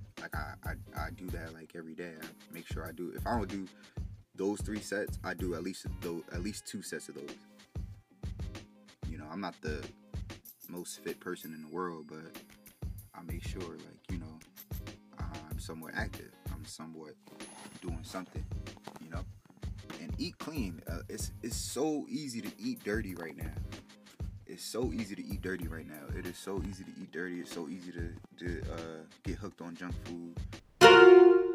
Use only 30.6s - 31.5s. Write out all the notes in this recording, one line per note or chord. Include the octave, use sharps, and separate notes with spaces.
F4 F#4 A#4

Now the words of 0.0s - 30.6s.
Like, I, I, I do that like every day. I make sure I do. If I don't do those three sets, I do at least those, at least two sets of those. You know, I'm not the most fit person in the world, but I make sure, like, you know, I'm somewhat active. I'm somewhat doing something, you know. And eat clean. Uh, it's it's so easy to eat dirty right now. It's so easy to eat dirty right now. It is so easy to eat dirty. It's so easy to to uh, get hooked on junk food.